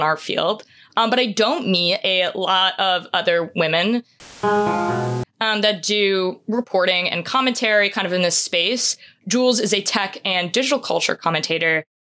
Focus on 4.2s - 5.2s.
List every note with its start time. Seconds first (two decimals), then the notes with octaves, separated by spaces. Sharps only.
4.43 G#3
4.66 F3
4.88 B2